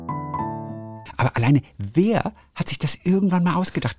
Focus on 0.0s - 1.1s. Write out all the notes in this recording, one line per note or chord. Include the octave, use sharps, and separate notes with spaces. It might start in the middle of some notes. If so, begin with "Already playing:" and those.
Already playing: E2
D3 B5
B5
A2 A5
A2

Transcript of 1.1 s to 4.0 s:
Aber alleine, wer hat sich das irgendwann mal ausgedacht?